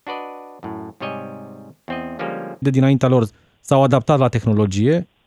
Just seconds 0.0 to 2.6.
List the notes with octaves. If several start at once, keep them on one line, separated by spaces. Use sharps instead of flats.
D4 F#4 B4 D5 D#5
F#2 A2
G#2 C3 G3 C#5 D#5 G#5
E2 C4 D#5
D3 F3 G3 G#3 A#3 C#4